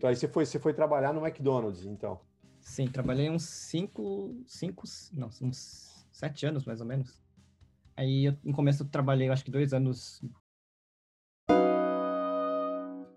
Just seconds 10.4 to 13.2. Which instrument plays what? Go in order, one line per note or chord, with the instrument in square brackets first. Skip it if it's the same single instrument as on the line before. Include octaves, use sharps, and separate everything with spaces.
[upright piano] F#3 D#4 B4 [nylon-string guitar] C#4 F5 [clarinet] D#5